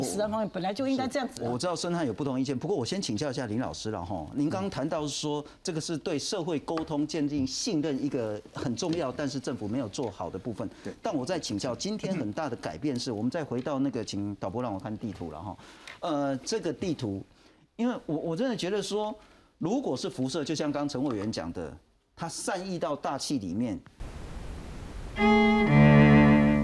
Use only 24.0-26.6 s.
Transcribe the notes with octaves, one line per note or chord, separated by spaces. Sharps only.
A3 G#4
D2 D3